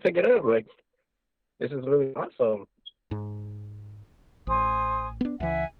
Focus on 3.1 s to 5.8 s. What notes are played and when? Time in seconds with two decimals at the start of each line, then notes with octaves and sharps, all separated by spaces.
3.11 G#2
4.47 A1 C5 G#5 D#6
5.21 B3 D4
5.40 C#2 E3 E5 F#5 G#5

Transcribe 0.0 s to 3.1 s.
Pick it up. Like, this is really awesome.